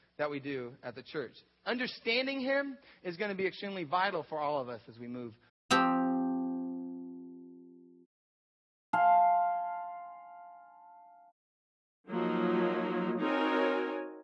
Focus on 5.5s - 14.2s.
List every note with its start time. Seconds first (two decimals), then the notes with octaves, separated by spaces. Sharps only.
5.71 F3 C4 G4
8.93 F5 G#5 A5 C6
12.10 F3 F#3 A#3 D#4
13.20 C4 D#4 F#4 A#4 C#5 G#5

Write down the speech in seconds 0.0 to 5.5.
that we do at the church. Understanding Him is going to be extremely vital for all of us as we move